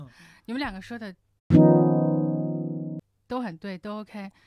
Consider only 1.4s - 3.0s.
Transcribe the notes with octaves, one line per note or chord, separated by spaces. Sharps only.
D#3 F3 B3 C#4 D#4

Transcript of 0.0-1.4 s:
嗯你们两个说的